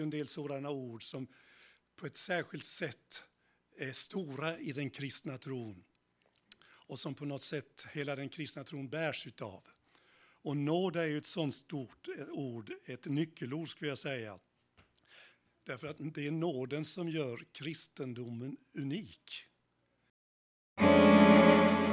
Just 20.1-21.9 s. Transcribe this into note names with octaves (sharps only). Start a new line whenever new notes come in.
F2 G#3 A3 C#4 D4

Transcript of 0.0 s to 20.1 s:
en del sådana ord som på ett särskilt sätt är stora i den kristna tron och som på något sätt hela den kristna tron bärs utav. Och nåd är ju ett sådant stort eh, ord, ett nyckelord skulle jag säga. Därför att det är nåden som gör kristendomen unik